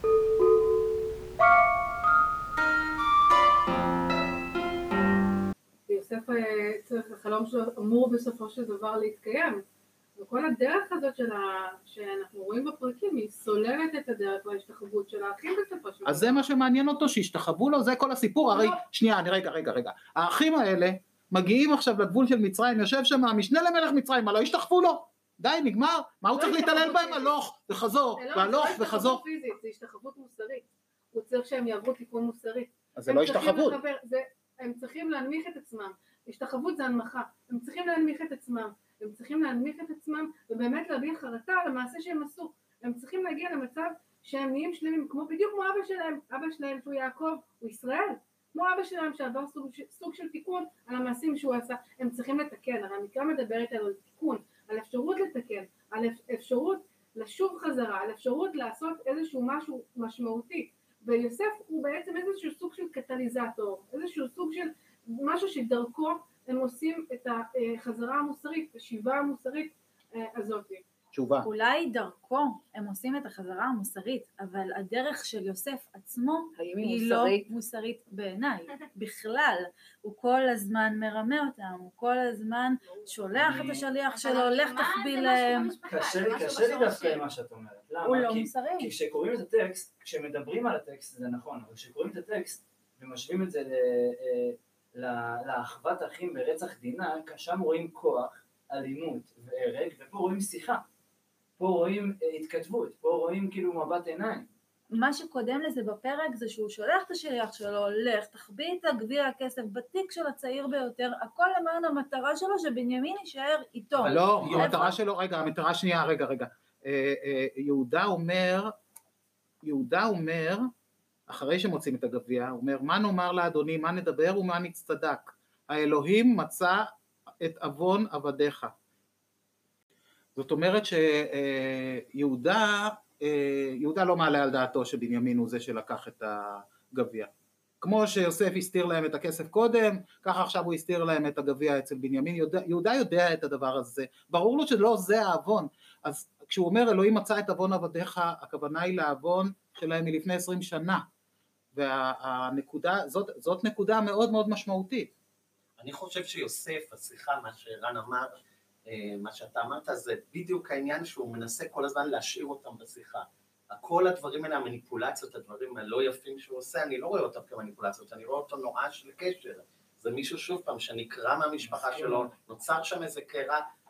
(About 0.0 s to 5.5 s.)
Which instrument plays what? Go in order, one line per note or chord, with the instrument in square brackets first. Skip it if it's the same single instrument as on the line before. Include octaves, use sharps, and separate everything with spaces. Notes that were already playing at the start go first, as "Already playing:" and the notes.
[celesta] A4
F#4 A4
E5 F5 C#6 D6 F6 C#7
D#6 F6
[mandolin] D#4 [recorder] F6
[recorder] D6
[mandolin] F4 D5 [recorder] B5
[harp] F2
E5
F4
G2